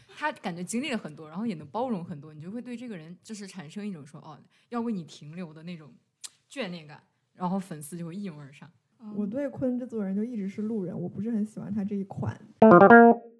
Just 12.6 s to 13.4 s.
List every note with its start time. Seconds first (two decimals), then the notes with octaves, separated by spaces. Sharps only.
12.62 A3
12.71 F3
12.81 G3
12.90 A#3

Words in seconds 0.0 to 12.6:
他感觉经历了很多，然后也能包容很多，你就会对这个人就是产生一种说哦要为你停留的那种眷恋感，然后粉丝就会一拥而上。我对昆这组人就一直是路人，我不是很喜欢他这一款，